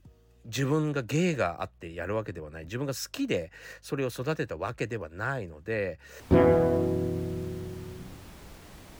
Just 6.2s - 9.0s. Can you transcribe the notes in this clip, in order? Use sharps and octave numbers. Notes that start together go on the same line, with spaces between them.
F#2 B2 E3